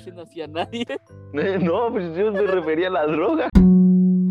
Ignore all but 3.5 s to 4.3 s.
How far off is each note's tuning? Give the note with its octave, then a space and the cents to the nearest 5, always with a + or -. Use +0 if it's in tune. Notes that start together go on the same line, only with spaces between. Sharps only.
F#3 -15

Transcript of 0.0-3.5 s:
diciendo así a nadie. No, pues yo me refería a la droga,